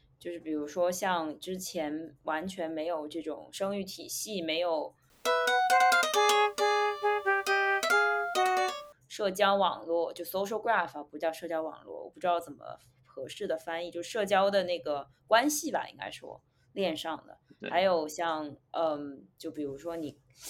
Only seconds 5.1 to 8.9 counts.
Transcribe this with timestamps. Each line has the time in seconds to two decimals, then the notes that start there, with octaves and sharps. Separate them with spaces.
5.25 B4 E5
5.47 F#5
5.70 C5 F#5
5.80 F#5
5.92 F5
6.03 D#5
6.14 G#4 D5
6.29 C#5
6.58 G#4 D5
7.02 G#4
7.24 G4
7.46 G4 D#5
7.83 E5
7.90 G#4 F5
8.35 F#4 D#5
8.46 D#5
8.57 D5
8.68 C#5